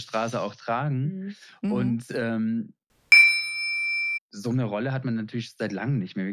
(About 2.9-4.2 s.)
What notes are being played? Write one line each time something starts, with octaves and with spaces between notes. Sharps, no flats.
D7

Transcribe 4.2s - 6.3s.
so eine Rolle hat man natürlich seit langem nicht mehr.